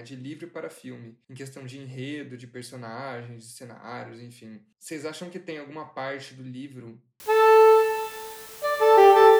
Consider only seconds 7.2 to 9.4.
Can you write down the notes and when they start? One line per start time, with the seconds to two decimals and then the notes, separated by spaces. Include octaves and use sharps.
7.29 A4
8.64 D5
8.81 A4
8.97 G4
9.15 A4